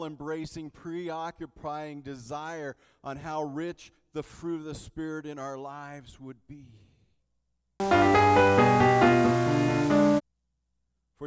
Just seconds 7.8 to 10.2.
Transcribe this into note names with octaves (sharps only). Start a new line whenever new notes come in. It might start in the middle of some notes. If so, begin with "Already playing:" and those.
Already playing: G3
G2 F4
G4
G2 G#4
G3 B4
B2 G#4
B2 G4
B2 F4
B2
D3
D3
G#3 D4